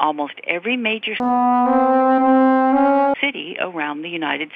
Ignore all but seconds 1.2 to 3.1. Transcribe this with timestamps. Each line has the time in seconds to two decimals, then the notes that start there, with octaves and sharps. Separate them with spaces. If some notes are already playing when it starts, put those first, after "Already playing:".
Already playing: B3
1.66 C4
2.20 C4
2.73 C#4